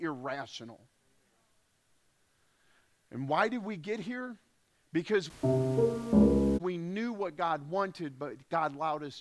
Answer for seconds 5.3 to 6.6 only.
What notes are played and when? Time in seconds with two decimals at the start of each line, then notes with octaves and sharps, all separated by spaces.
5.43 C3
5.77 A#3
6.13 C#2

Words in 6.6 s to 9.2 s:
we knew what God wanted, but God allowed us